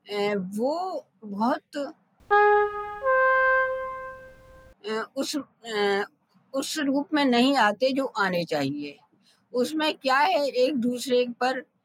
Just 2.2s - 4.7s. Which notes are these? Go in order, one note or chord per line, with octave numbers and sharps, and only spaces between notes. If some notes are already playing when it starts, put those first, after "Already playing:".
G#4
C5